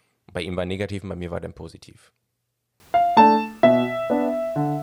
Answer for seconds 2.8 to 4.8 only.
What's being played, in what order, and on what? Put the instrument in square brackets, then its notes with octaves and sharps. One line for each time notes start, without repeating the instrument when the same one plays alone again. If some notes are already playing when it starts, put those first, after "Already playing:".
[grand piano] F5
A3 D4 A5
B2 E5
B3 D4
D3